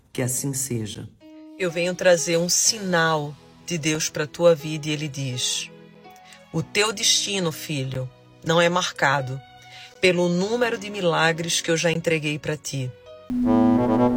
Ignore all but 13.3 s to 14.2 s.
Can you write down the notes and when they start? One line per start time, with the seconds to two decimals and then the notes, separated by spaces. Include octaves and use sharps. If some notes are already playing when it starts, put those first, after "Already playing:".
Already playing: B3
13.44 A2
13.75 B2
13.85 A2
13.96 B2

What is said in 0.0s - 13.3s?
Que assim seja. Eu venho trazer um sinal de Deus para a tua vida e ele diz: O teu destino, filho, não é marcado pelo número de milagres que eu já entreguei para ti.